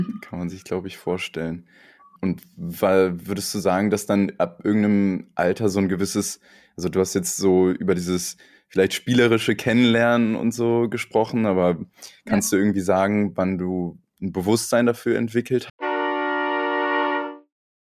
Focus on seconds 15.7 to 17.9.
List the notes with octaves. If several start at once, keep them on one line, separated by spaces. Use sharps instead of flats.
D4 F#4 A#4